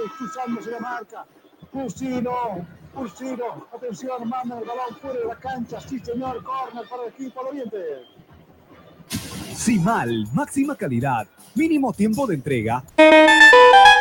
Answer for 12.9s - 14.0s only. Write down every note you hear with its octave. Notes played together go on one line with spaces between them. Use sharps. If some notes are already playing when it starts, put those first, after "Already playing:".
D#4
D#4
A5
A5
B4
G5
G#5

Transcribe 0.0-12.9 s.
cruzándose la marca. Cusino, Cusino, atención, manda el balón fuera de la cancha, sí señor, corner para el equipo al oriente. Simal, máxima calidad, mínimo tiempo de entrega.